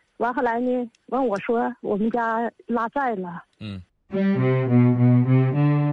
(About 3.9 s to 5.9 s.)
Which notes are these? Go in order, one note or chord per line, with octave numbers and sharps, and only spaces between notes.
G3
C3
B2
B2
C3
D3